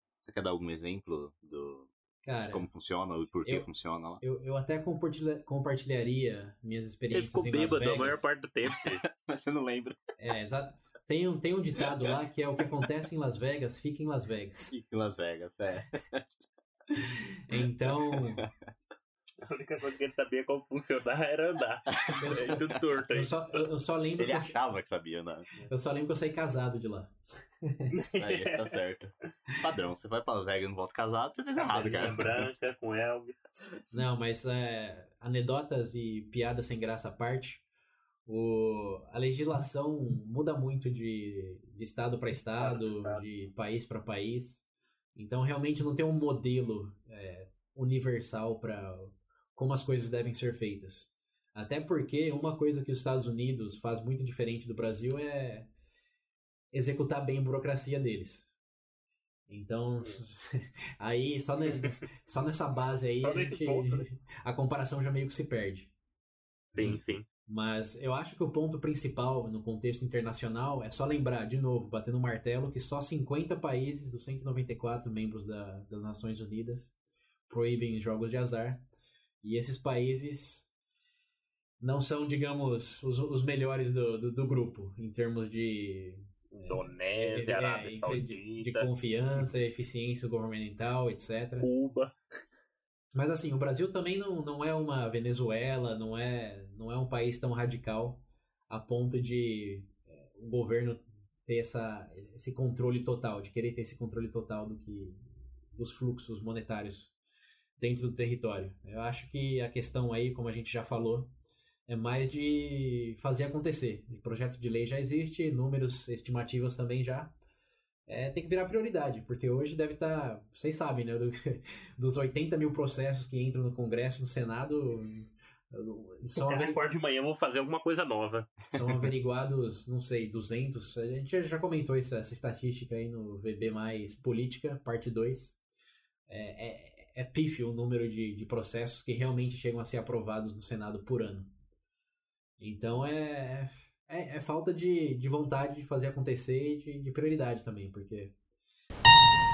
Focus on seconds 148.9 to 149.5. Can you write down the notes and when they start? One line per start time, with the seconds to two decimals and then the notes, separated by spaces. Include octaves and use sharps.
149.05 A#5